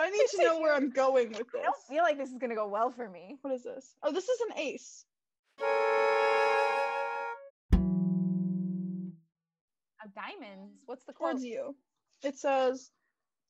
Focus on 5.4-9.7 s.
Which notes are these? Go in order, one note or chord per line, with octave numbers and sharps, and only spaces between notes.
A4 A#4 C#5 G5 G#5 C6
E3 F#3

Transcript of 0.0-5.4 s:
I need to know where I'm going with this. I don't feel like this is gonna go well for me. What is this? Oh, this is an ace.